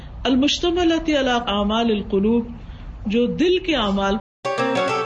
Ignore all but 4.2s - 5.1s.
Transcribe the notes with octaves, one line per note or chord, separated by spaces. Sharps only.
G4 C#5
A#3 C4
F#3 C#4 C#5
G4 A4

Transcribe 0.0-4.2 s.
المشتمل اعمال القلوب، جو دل کے اعمال